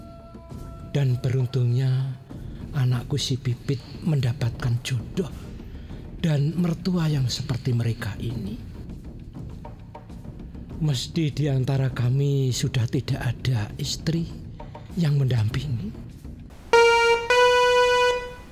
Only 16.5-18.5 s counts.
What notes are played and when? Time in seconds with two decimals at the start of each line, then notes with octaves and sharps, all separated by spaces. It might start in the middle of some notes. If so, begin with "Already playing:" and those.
16.73 A#4
17.30 B4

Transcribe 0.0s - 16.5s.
Dan beruntungnya anakku si Pipit mendapatkan jodoh dan mertua yang seperti mereka ini. Mesti di antara kami sudah tidak ada istri yang mendampingi.